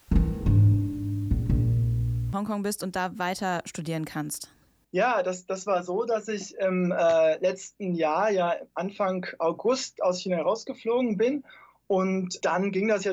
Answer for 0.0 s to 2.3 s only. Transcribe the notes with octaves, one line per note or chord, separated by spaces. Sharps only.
D#3 E3
G#2 D4
A#1
A#1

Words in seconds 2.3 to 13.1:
Hongkong bist und da weiter studieren kannst? Ja, das, das war so, dass ich im äh, letzten Jahr, ja Anfang August aus China rausgeflogen bin und dann ging das ja